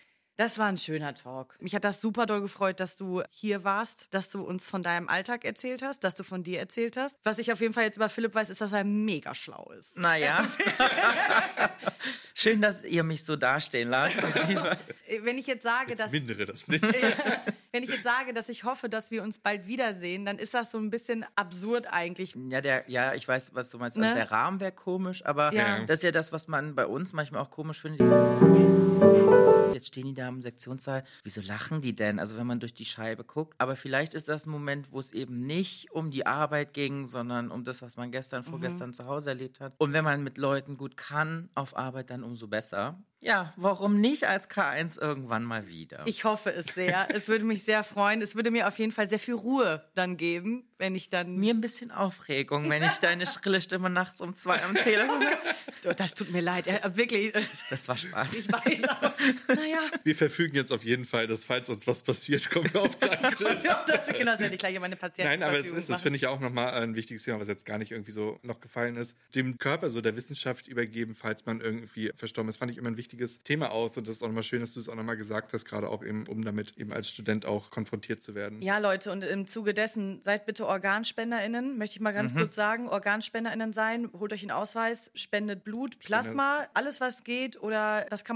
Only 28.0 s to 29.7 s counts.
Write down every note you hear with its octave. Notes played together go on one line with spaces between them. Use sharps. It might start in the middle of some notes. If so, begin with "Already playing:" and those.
Already playing: B2 F#3 A3
D5
F#2 E3 G3
A2 G3 D5
A4
B4
A4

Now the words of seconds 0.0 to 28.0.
Das war ein schöner Talk. Mich hat das super doll gefreut, dass du hier warst, dass du uns von deinem Alltag erzählt hast, dass du von dir erzählt hast. Was ich auf jeden Fall jetzt über Philipp weiß, ist, dass er mega schlau ist. Naja. Schön, dass ihr mich so dastehen lasst. Wenn ich jetzt sage, Jetzt dass mindere das nicht. wenn ich jetzt sage, dass ich hoffe, dass wir uns bald wiedersehen, dann ist das so ein bisschen absurd eigentlich. Ja, der, ja, ich weiß, was du meinst. Also Ne? der Rahmen wäre komisch, aber Ja. das ist ja das, was man bei uns manchmal auch komisch findet.